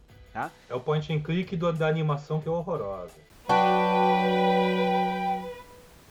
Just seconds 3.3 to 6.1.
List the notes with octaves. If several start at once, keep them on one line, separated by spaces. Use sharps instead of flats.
F#3 D4 F#4 B4 G5